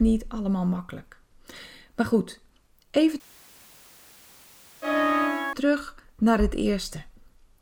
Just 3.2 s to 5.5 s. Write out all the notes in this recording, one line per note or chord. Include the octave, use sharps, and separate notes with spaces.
C#4 D4 E4 C#5 D#5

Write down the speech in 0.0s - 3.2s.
niet allemaal makkelijk. Maar goed, even